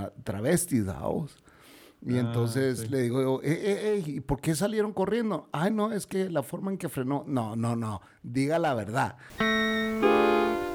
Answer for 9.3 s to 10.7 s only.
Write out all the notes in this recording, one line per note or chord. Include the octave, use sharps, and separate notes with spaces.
A3 A#6
D4 F4 G4 G#4 B4